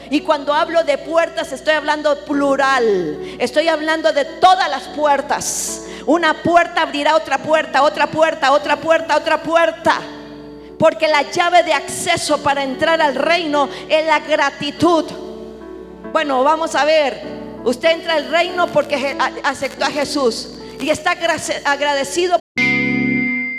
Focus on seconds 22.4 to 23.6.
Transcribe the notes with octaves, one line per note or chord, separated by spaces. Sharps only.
C#2 B3 C7 D7